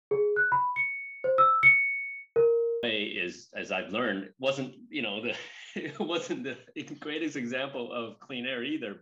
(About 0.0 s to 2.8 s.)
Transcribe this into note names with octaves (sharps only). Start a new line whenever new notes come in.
G#4
F#6
B5
C#7
C5
E6
C#7
A#4